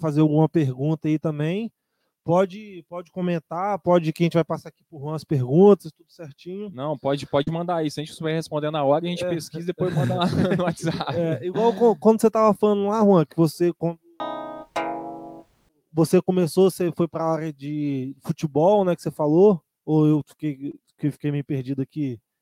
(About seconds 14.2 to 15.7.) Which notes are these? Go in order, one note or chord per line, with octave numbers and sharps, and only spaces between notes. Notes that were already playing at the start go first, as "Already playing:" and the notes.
Already playing: C#3 E3 B3 D#4
C#3 E3 A#3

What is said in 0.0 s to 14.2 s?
fazer alguma pergunta aí também, pode, pode comentar, pode que a gente vai passar aqui por umas perguntas, tudo certinho. Não, pode, pode mandar aí. Se a gente souber responder na hora, a gente pesquisa e depois manda lá no WhatsApp. É, igual quando você tava falando lá, Juan, que você, com-